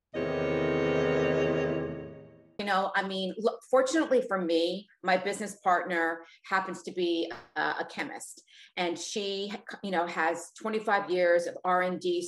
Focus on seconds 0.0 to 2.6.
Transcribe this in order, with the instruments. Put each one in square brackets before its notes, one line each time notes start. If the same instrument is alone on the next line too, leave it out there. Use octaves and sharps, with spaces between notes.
[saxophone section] E2 A2 C3 D#3 C#5 D#5